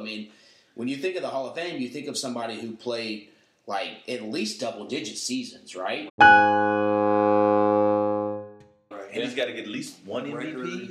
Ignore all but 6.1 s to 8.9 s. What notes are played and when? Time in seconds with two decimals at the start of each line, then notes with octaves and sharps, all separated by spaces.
6.21 G#2 G#5 F#6